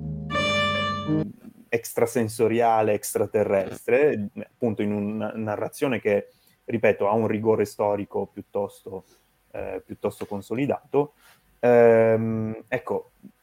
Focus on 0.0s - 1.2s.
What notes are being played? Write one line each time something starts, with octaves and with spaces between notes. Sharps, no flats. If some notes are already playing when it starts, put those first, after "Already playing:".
Already playing: D#2 D#3 G#3
G2 D3 G#3 D5
D#3 G#3 D#4 A#4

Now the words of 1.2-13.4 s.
extrasensoriale, extraterrestre, appunto in una narrazione che, ripeto, ha un rigore storico piuttosto, eh, piuttosto consolidato. Ehm, ecco,